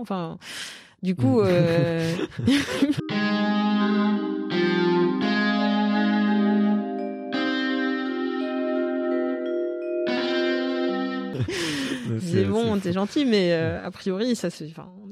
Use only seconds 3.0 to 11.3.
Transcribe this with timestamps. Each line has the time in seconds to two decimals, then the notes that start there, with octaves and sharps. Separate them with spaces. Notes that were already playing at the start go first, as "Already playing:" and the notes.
Already playing: D#4 G4
3.10 G3 G#3
3.45 C4
3.81 G4
4.16 D#4
4.51 F3 G3
4.87 C4
5.22 G#3 F5
5.58 D5
5.93 D#4
6.28 G4
6.64 F5
6.99 D5
7.34 C4 D#4
7.70 G4
8.05 F4
8.41 D#5
8.75 F4
9.11 B4
9.46 F4
9.82 D#5
10.08 B3
10.17 C4 F4
10.52 B4
10.88 G3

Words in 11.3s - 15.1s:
c'est bon, t'es gentil, mais euh, a priori, ça c'est enfin,